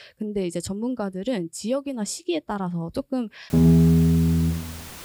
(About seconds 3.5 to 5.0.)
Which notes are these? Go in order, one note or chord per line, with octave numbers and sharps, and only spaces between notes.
E2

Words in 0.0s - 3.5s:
근데 이제 전문가들은 지역이나 시기에 따라서 조금